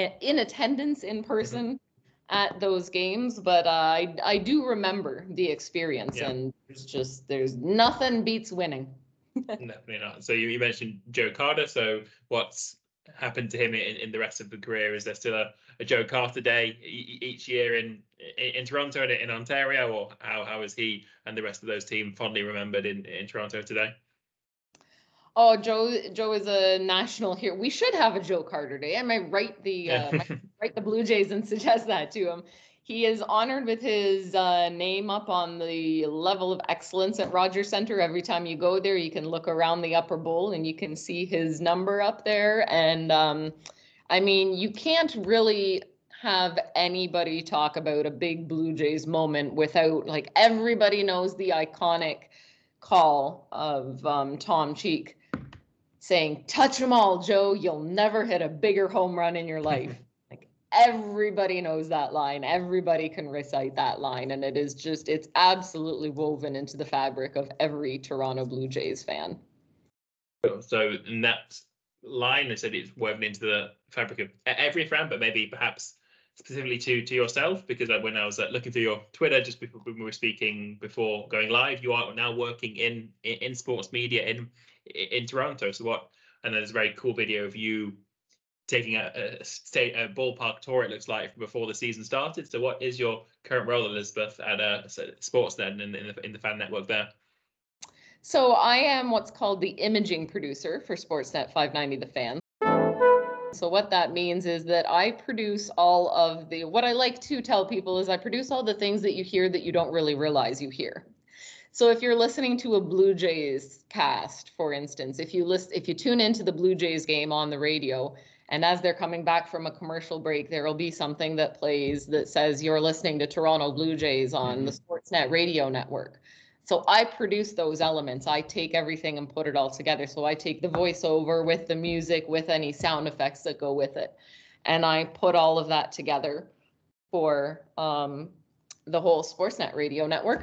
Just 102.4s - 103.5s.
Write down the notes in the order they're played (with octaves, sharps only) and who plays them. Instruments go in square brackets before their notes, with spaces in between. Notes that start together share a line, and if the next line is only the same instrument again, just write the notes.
[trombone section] G2 E3 A3 C4 A4
B4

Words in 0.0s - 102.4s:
in attendance in mm-hmm. person at those games but uh, i i do remember the experience Yeah. and it's just there's nothing beats winning Definitely not. So you, you mentioned Joe Carter. So what's happened to him in, in the rest of the career? Is there still a, a Joe Carter Day each year in in, in Toronto and in Ontario, or how how is he and the rest of those team fondly remembered in, in Toronto today? Oh, Joe, Joe is a national hero. We should have a Joe Carter Day. I might write the uh, might write the Blue Jays and suggest that to him. He is honored with his uh, name up on the level of excellence at Rogers Center. Every time you go there, you can look around the upper bowl and you can see his number up there. And um, I mean, you can't really have anybody talk about a big Blue Jays moment without like everybody knows the iconic call of um, Tom Cheek saying, "Touch them all, Joe. You'll never hit a bigger home run in your life." like everybody knows that line. Everybody can recite that line, and it is just it's absolutely woven into the fabric of every Toronto Blue Jays fan. So in that line, I said it's woven into the fabric of every fan, but maybe perhaps specifically to to yourself because like when I was uh, looking through your Twitter just before we were speaking before going live, you are now working in in, in sports media in in Toronto. So what? And there's a very cool video of you taking a, a state a ballpark tour. It looks like before the season started. So what is your current role, Elisabeth, at uh, Sportsnet in, in the in the fan network there? So I am what's called the imaging producer for Sportsnet 590 The Fan.